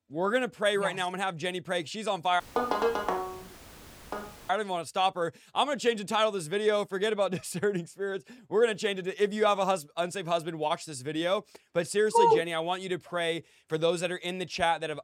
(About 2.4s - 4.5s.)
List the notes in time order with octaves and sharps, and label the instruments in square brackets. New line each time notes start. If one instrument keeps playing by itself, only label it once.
[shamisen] B3
G#3
A#3
G#3
F#3
G#3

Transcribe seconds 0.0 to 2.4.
We're going to pray right yes. now. I'm going to have Jenny pray. She's on fire.